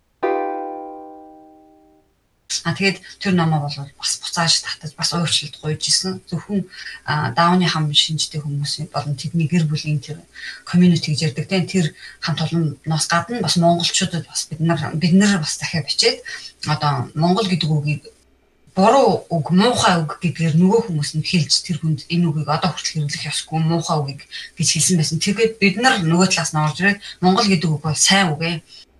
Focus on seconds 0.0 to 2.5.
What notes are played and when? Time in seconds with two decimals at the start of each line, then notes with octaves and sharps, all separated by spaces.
0.23 D#4 F4 G4 B4